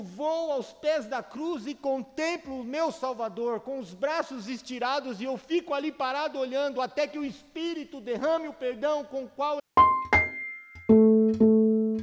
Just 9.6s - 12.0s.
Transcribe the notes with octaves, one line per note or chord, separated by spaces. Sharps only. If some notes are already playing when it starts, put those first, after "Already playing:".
C6
C7
A3
A3